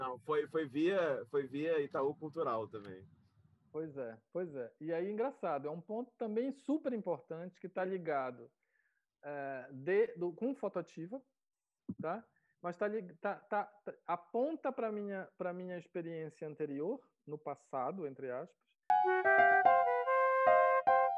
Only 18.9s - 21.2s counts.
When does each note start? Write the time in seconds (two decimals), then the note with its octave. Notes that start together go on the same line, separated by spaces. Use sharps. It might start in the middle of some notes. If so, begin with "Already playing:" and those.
Already playing: F#5 G#5
19.04 F#4
19.24 G4 E5
19.38 F5
19.51 F#5
19.65 C5 F5 G5
19.85 B4
20.06 C5
20.47 D#5 F5
20.87 C5 F5 G5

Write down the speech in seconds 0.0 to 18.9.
Não, foi, foi, via, foi via Itaú Cultural também. Pois é, pois é. E aí, engraçado, é um ponto também super importante que está ligado é, de, do, com fotoativa, tá? Mas tá, tá, tá, tá aponta para a minha, minha experiência anterior, no passado, entre aspas,